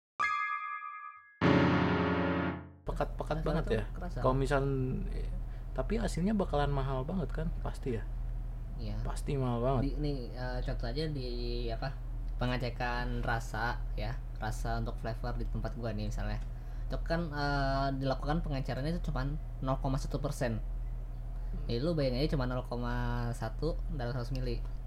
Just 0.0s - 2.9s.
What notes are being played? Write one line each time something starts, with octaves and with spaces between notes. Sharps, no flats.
D6 D#6 G#6 C7
F2 A2 C#3 F#3 D4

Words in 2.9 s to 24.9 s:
pekat-pekat banget ya kalau misal tapi hasilnya bakalan mahal banget kan pasti ya Iya. pasti mahal banget Di, nih eh, contoh aja di apa pengecekan rasa ya rasa untuk flavor di tempat gua nih misalnya itu kan eh, dilakukan pengecarannya itu cuma 0,1 persen jadi lu bayangin aja cuma 0,1 dalam 100 mili